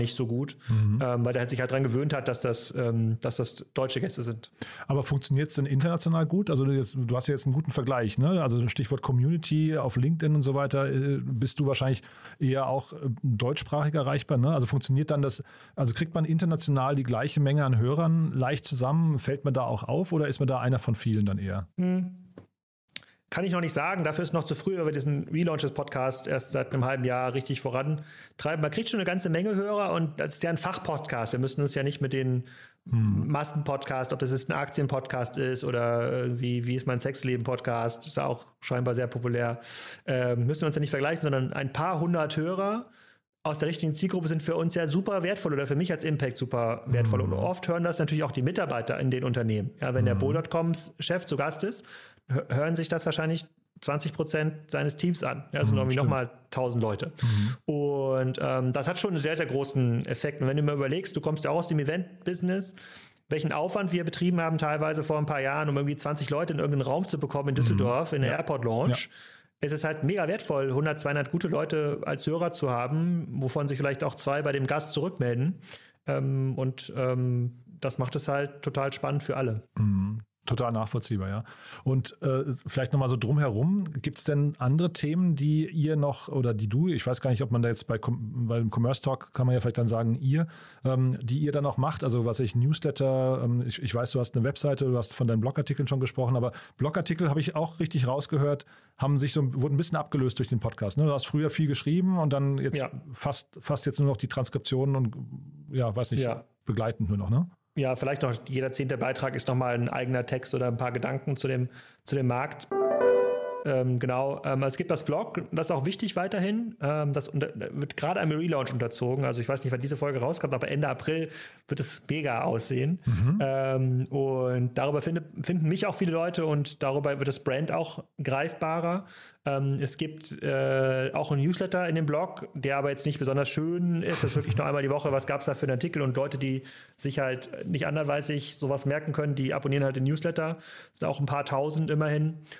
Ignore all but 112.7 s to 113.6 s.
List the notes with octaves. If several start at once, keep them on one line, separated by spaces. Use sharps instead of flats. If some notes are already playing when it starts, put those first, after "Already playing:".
G4
E5
D5
B4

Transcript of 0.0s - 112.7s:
nicht so gut, mhm. ähm, weil der sich halt daran gewöhnt hat, dass das, ähm, dass das deutsche Gäste sind. Aber funktioniert es denn international gut? Also du, jetzt, du, hast ja jetzt einen guten Vergleich, ne? Also Stichwort Community auf LinkedIn und so weiter, äh, bist du wahrscheinlich eher auch äh, deutschsprachig erreichbar, ne? Also funktioniert dann das, also kriegt man international die gleiche Menge an Hörern leicht zusammen? Fällt man da auch auf oder ist man da einer von vielen dann eher? Mhm. Kann ich noch nicht sagen, dafür ist noch zu früh, weil wir diesen Relaunch des Podcasts erst seit einem halben Jahr richtig vorantreiben. Man kriegt schon eine ganze Menge Hörer und das ist ja ein Fachpodcast. Wir müssen uns ja nicht mit den hm. Massenpodcast, ob das jetzt ein Aktienpodcast ist oder irgendwie, wie ist mein Sexleben-Podcast, ist auch scheinbar sehr populär, äh, müssen wir uns ja nicht vergleichen, sondern ein paar hundert Hörer aus der richtigen Zielgruppe sind für uns ja super wertvoll oder für mich als Impact super wertvoll. Mhm. Und oft hören das natürlich auch die Mitarbeiter in den Unternehmen. Ja, wenn mhm. der Bowl.coms Chef zu Gast ist, hören sich das wahrscheinlich 20 Prozent seines Teams an. Also mhm, nochmal 1000 Leute. Mhm. Und ähm, das hat schon einen sehr, sehr großen Effekt. Und wenn du mir überlegst, du kommst ja auch aus dem Event-Business, welchen Aufwand wir betrieben haben, teilweise vor ein paar Jahren, um irgendwie 20 Leute in irgendeinen Raum zu bekommen in Düsseldorf, mhm. in der ja. Airport Launch. Ja es ist halt mega wertvoll, 100, 200 gute Leute als Hörer zu haben, wovon sich vielleicht auch zwei bei dem Gast zurückmelden. Ähm, und ähm, das macht es halt total spannend für alle. Mhm. Total nachvollziehbar, ja. Und äh, vielleicht nochmal so drumherum, gibt es denn andere Themen, die ihr noch oder die du, ich weiß gar nicht, ob man da jetzt bei, bei dem Commerce Talk kann man ja vielleicht dann sagen, ihr, ähm, die ihr dann noch macht, also was ich, Newsletter, ähm, ich, ich weiß, du hast eine Webseite, du hast von deinen Blogartikeln schon gesprochen, aber Blogartikel habe ich auch richtig rausgehört, haben sich so, wurden ein bisschen abgelöst durch den Podcast. Ne? Du hast früher viel geschrieben und dann jetzt Ja. fast, fast jetzt nur noch die Transkriptionen und ja, weiß nicht, Ja. begleitend nur noch, ne? Ja, vielleicht noch jeder zehnte Beitrag ist nochmal ein eigener Text oder ein paar Gedanken zu dem, zu dem Markt.